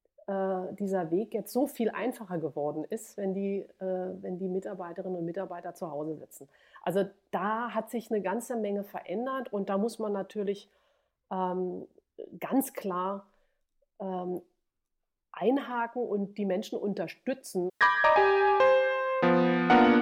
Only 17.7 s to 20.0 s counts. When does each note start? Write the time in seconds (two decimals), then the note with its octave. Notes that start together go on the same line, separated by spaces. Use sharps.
17.81 B5 D6 G6 G#6 A#6
18.04 D5 D#5 A#5 D6
18.16 G4 G#5
18.60 C5
19.22 F3 B3
19.70 A#3 B3 D4 F4 A#4 F#5